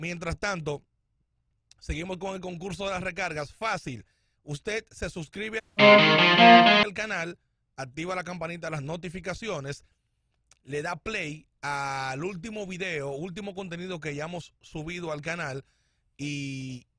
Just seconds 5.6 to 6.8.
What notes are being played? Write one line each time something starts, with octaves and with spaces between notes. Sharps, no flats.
C3 G#3
D#3
F3
F3 A#3
G#3